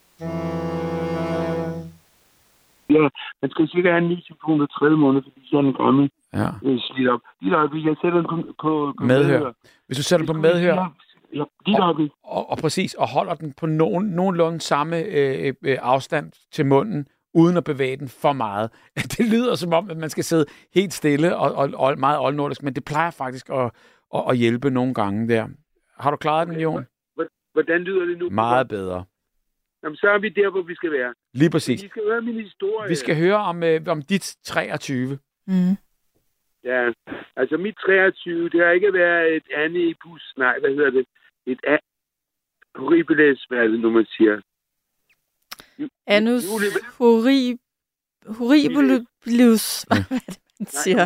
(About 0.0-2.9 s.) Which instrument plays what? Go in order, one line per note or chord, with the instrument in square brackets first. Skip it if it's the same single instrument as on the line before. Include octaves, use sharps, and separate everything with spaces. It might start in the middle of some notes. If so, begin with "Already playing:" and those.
[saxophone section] F2 E3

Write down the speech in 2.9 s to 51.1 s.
Jeg, man skal sikkert have en ny telefon hver tredje måned, fordi så er den gammel Ja. øh, slidt op. Lige øjeblik, jeg sætter den på, på, på Medhør. Hvis du sætter den på medhør, Ja, lige og, og, og præcis, og holder den på nogen, nogenlunde samme øh, øh, afstand til munden, uden at bevæge den for meget. Det lyder som om, at man skal sidde helt stille og, og, og meget oldnordisk, men det plejer faktisk at, at, at hjælpe nogle gange der. Har du klaret den, Jon? Hvordan lyder det nu? Meget bedre. Jamen, så er vi der, hvor vi skal være. Lige præcis. Vi skal høre min historie. Vi skal høre om, øh, om dit 23. Mm. Ja, altså mit 23, det har ikke været et andet i bus. Nej, hvad hedder det? Et a- horribiles, hvad er det nu, man siger? Anus horri, horribilus. Hvad er det, man siger?